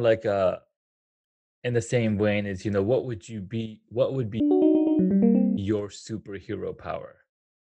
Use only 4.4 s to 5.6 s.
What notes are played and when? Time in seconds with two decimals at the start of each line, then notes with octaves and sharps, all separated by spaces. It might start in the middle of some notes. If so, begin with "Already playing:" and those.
Already playing: D4
4.51 F#4
4.62 D#4
4.75 D#4
4.87 D#4
4.99 F#3
5.11 G3
5.22 A#3
5.35 C4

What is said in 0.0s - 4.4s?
like uh in the same vein is you know what would you be what would be